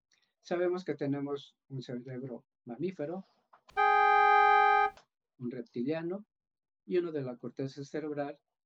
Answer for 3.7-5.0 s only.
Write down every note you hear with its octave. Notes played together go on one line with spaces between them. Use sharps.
G#4 G5